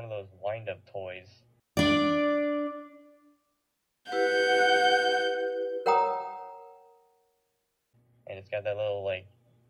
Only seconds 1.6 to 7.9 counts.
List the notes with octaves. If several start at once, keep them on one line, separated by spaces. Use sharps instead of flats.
D4 D5
E4 G4 B4 F#5 G6
A#4 C#5 F#5 G5 A#5 D#6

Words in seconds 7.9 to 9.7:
and it's got that little like